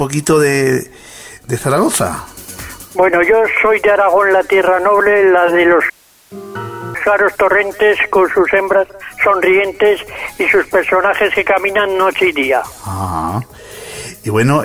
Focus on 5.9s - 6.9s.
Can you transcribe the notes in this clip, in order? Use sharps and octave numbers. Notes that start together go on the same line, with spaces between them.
G#3 F4 G4
A#2 A#5 E6 F#6
F3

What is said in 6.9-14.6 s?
claros torrentes con sus hembras sonrientes y sus personajes que caminan noche y día. Ajá. Y bueno,